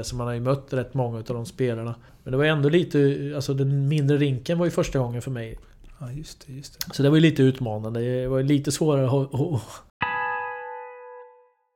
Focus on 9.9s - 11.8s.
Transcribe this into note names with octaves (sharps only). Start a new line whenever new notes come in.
B4 G#5 A5 B5 D#6